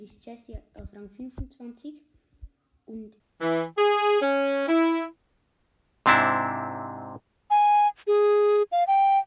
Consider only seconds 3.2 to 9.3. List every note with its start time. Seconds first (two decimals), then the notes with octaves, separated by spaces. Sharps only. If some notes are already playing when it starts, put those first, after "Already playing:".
3.41 E3
3.78 G#4
4.22 C#4
4.68 E4
6.06 G#2 C3 C4 D4 E4
7.50 G#5
8.07 G#4
8.72 F5
8.87 G5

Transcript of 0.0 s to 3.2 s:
ist Jesse auf Rang 25 und